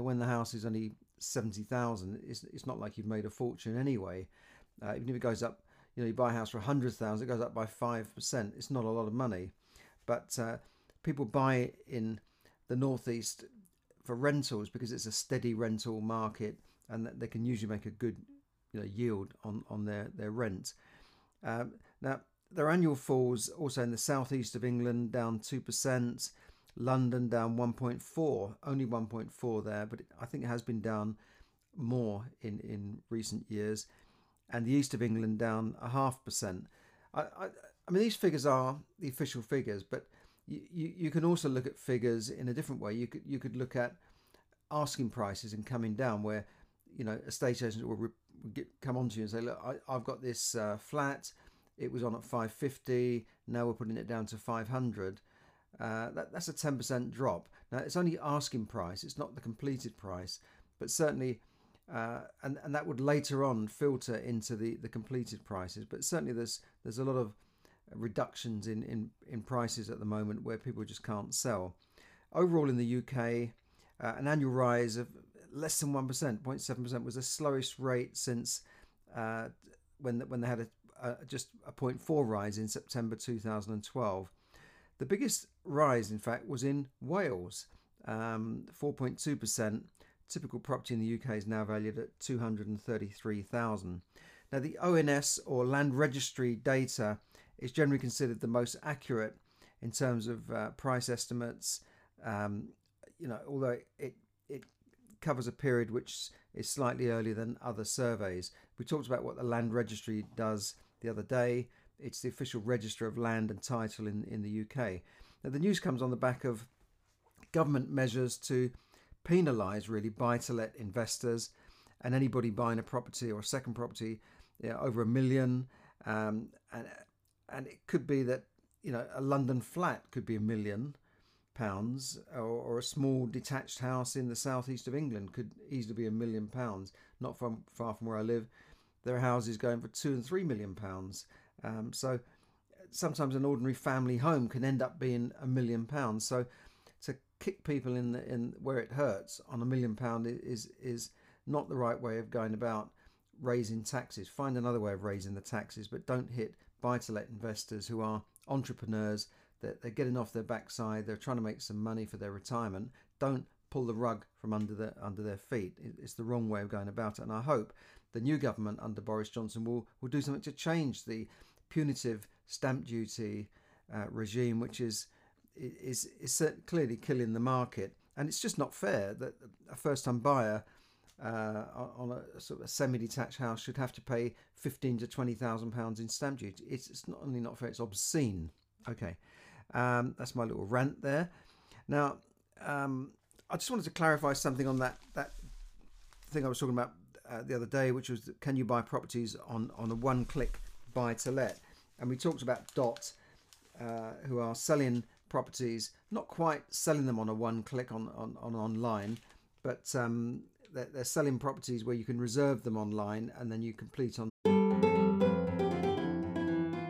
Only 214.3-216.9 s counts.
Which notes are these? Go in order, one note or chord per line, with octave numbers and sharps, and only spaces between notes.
G3 A4
F2
A4
G3
F2 B4
F2
G4
D3 F4
G4
F2 E4
F2
E4
E3
F4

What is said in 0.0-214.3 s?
when the house is only seventy thousand, it's it's not like you've made a fortune anyway. Uh, even if it goes up, you know, you buy a house for hundred thousand, it goes up by five percent. It's not a lot of money, but uh, people buy in the northeast for rentals because it's a steady rental market and they can usually make a good you know, yield on, on their, their rent. Um, now, their annual falls also in the southeast of England down 2%, London down 1.4, only 1.4 there, but I think it has been down more in, in recent years, and the east of England down a half percent. I, I, I mean, these figures are the official figures, but you, you, can also look at figures in a different way. You could you could look at asking prices and coming down, where you know estate agents will, re, come on to you and say, look, I, have got this uh, flat. It was on at 550. Now we're putting it down to 500. Uh, that, that's a 10% drop. Now it's only asking price. It's not the completed price, but certainly uh, and and that would later on filter into the the completed prices. But certainly there's there's a lot of reductions in in in prices at the moment where people just can't sell. Overall in the UK, uh, an annual rise of less than one percent, 0.7 percent, was the slowest rate since uh, when when they had a, a, just a 0.4 rise in September 2012. The biggest rise, in fact, was in Wales, um, 4.2 percent typical property in the UK is now valued at 233,000. Now the ONS or land registry data is generally considered the most accurate in terms of uh, price estimates. Um, you know, although it it covers a period which is slightly earlier than other surveys. We talked about what the land registry does the other day. It's the official register of land and title in, in the UK. Now the news comes on the back of government measures to penalise really buy to let investors and anybody buying a property or a second property you know, over a million. Um, and and it could be that you know a London flat could be a million pounds, or, or, a small detached house in the southeast of England could easily be a million pounds. Not from far from where I live, there are houses going for two and three million pounds. Um, so sometimes an ordinary family home can end up being a million pounds. So to kick people in the, in where it hurts on a million pound is is not the right way of going about raising taxes. Find another way of raising the taxes, but don't hit buy-to-let investors who are entrepreneurs. That they're getting off their backside. They're trying to make some money for their retirement. Don't pull the rug from under their under their feet. It's the wrong way of going about it. And I hope the new government under Boris Johnson will will do something to change the punitive stamp duty uh, regime, which is is is clearly killing the market, and it's just not fair that a first-time buyer uh, on a sort of semi-detached house should have to pay fifteen to twenty thousand pounds in stamp duty. It's, it's not only not fair; it's obscene. Okay, um, that's my little rant there. Now, um, I just wanted to clarify something on that that thing I was talking about uh, the other day, which was can you buy properties on on a one-click buy to let? And we talked about Dot, uh, who are selling properties, not quite selling them on a one click on, on, on online, but um, they're, they're selling properties where you can reserve them online and then you complete on